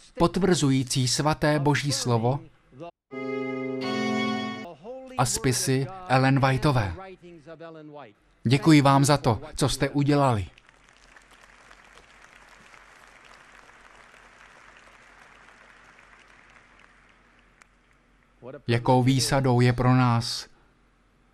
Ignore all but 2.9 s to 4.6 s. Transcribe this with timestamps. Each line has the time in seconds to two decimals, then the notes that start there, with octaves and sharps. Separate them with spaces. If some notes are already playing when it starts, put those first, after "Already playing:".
3.13 C3 G#4
3.81 A2 F#4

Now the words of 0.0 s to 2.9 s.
potvrzující svaté boží slovo